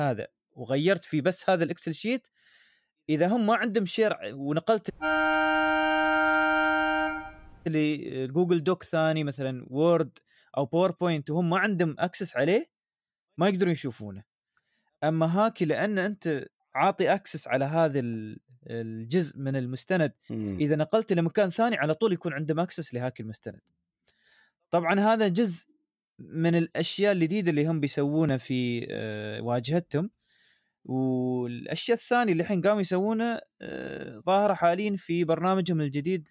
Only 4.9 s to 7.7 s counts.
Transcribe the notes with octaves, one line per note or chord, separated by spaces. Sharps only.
D#4 G5 F6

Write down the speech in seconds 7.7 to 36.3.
لجوجل دوك ثاني مثلا وورد أو باوربوينت وهم ما عندهم access عليه ما يقدرون يشوفونه. أما هاكي لأن أنت عاطي access على هذا ال- الجزء من المستند. إذا نقلت لمكان ثاني على طول يكون عندهم access لهاك المستند. طبعا هذا جزء من الأشياء الجديدة اللي هم بيسوونها في آه، واجهتهم. والأشياء الثانية اللي الحين قاموا يسوونها آه، ظاهرة حاليا في برنامجهم الجديد